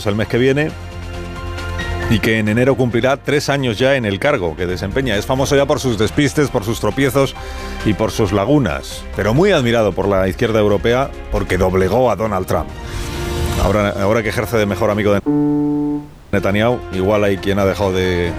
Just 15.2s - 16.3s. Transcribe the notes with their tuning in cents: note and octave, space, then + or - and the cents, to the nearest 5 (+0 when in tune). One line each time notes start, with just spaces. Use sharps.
D3 +0